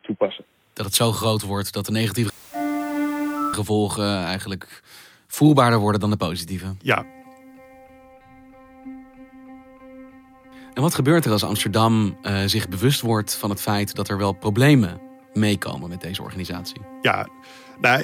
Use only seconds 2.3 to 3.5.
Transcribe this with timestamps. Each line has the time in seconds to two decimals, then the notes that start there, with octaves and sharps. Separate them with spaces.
2.53 D4 F5
2.91 D4
3.27 D6
3.36 E6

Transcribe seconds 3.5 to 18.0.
gevolgen eigenlijk voelbaarder worden dan de positieve. Ja. En wat gebeurt er als Amsterdam uh, zich bewust wordt van het feit dat er wel problemen meekomen met deze organisatie? Ja, Nou,